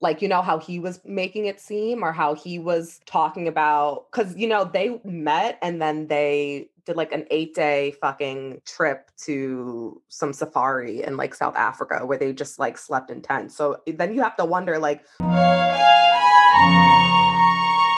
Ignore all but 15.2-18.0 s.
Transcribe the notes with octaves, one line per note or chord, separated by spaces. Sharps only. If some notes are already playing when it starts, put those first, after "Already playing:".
Already playing: F2 F3 B3 D#4
C#5 F5
F5 G#5
G#5 B5
F2 C#3 F3 B3 A#5 C#6
A#5 C#6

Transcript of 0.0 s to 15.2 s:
Like, you know, how he was making it seem or how he was talking about, because, you know, they met and then they did like an eight day fucking trip to some safari in like South Africa where they just like slept in tents. So then you have to wonder, like,